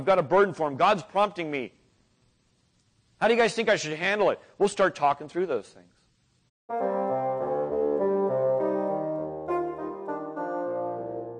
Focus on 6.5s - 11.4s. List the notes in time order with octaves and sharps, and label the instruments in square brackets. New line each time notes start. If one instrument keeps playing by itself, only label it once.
[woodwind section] A#3
G3 C4
C3
D2
D2
G3
C3
G3 D#4
D#3
D#2
D#2 F4
G3 D#4
D#3 D4
F3 D4
A#2
C2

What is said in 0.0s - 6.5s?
I've got a burden for them. God's prompting me. How do you guys think I should handle it? We'll start talking through those things.